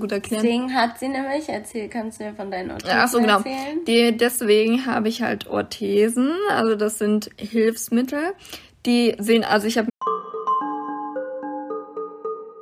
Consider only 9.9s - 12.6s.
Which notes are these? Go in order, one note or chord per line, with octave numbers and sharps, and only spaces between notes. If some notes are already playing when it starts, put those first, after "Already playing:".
C6
A4 D6
A4
C6
D4
D4
C5
D4
A4
A4
A4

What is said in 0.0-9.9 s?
gut erklären. Deswegen hat sie nämlich, erzähl, kannst du mir von deinen Orthesen Ach so, genau. erzählen? Die, deswegen habe ich halt Orthesen, also das sind Hilfsmittel. Die sehen, also ich habe